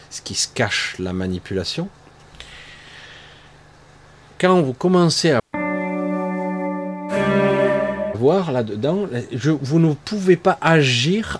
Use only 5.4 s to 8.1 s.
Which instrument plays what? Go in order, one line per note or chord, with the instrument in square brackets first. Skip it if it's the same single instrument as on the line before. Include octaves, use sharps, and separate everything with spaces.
[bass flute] F#3 [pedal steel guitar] D4
[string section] C#2 G3 [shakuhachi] D5 [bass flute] D#5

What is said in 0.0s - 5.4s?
ce qui se cache la manipulation, quand vous commencez à